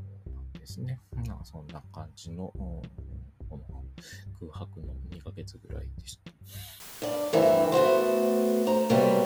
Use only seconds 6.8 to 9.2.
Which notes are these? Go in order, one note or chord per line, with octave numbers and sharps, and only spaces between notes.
G2 D5
D2 G2 E3 C4 A#4 E5
A3 B3 F#4 C5
C5 A#5
C3 F#3 G3 A#3 B3